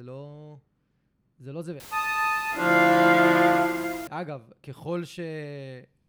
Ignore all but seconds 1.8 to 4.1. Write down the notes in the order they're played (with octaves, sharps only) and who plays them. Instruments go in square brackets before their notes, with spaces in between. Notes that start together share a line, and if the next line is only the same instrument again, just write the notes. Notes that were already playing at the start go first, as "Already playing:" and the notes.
[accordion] A5 D#6
[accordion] D2 D4 [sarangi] F3 [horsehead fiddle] E4 F5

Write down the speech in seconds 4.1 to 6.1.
אגב, ככל